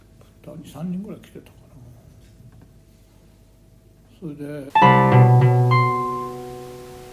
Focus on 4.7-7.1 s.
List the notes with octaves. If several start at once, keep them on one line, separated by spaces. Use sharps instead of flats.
A5
C2 B5
B2
B2
C6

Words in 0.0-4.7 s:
2人3人ぐらい来てたかな それで